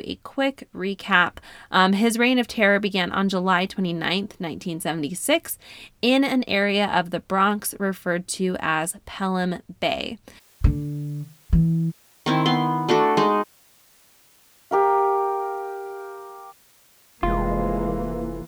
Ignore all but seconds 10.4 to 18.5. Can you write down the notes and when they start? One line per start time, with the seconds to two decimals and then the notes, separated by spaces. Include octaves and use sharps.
10.64 D3
11.53 E3
12.26 D#3 C4 E4
12.46 B3 C6
12.89 A3 D4 F#4 A4
13.17 G#3 D#4
14.71 G4 A#4 F5
17.23 F1 E3 G#3 A#3 F4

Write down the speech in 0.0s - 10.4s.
a quick recap. Um, his reign of terror began on July 29th, 1976, in an area of the Bronx referred to as Pelham Bay.